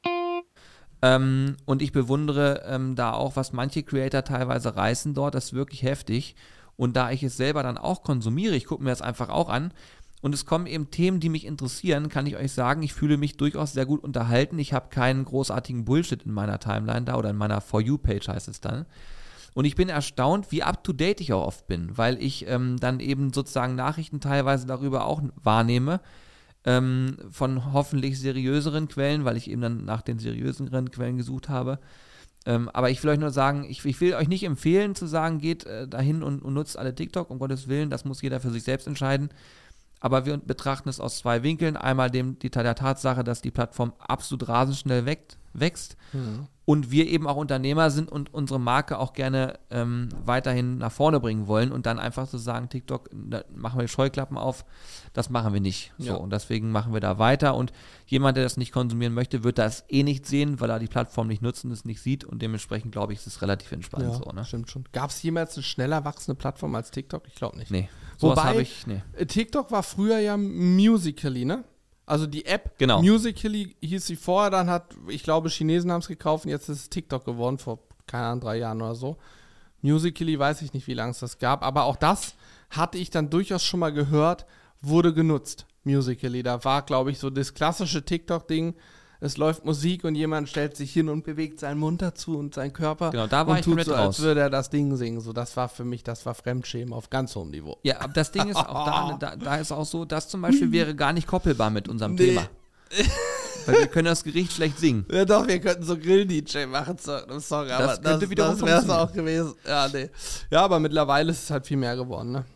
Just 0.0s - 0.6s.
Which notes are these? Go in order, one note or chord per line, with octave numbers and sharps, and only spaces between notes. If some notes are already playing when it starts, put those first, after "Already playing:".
F4